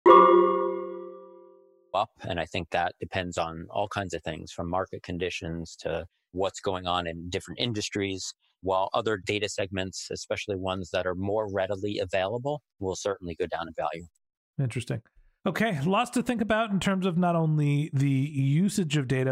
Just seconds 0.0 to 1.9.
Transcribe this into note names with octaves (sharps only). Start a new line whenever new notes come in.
F4 G4 C5 D6